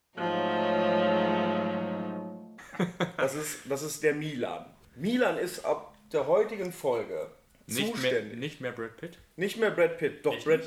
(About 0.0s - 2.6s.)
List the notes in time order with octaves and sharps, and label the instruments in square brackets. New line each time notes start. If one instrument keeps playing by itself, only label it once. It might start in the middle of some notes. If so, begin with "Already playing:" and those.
[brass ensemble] G#2 F#3 [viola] F3 [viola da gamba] A3 D#4